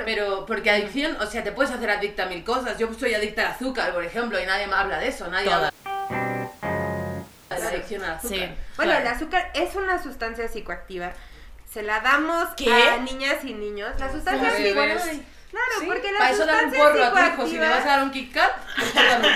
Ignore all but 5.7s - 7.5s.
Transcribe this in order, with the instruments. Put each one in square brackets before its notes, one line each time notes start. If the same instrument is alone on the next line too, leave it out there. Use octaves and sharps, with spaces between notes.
[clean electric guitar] G4
B2 G3 C4 D4
F#2 C#3 F3 G#3